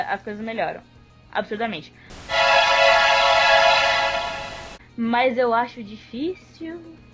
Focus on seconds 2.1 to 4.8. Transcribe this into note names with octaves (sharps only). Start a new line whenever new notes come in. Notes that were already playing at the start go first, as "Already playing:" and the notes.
C#5 E5 F5 G#5 A5 B5